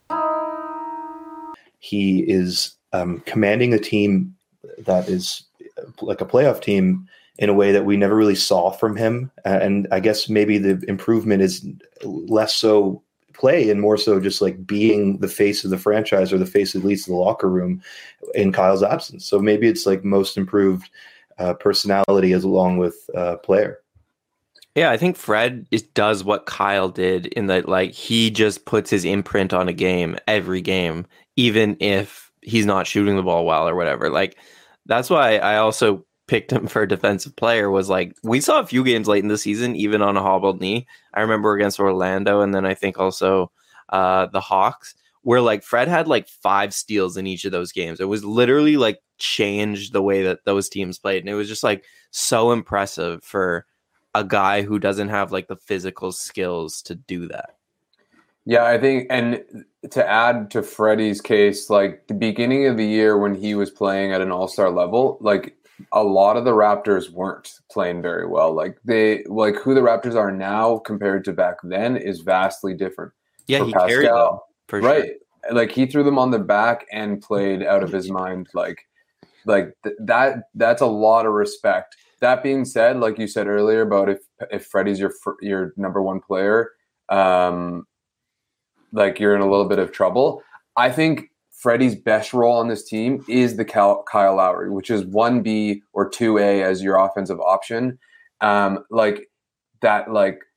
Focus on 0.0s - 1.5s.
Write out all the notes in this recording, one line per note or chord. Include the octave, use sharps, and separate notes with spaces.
D#4 E4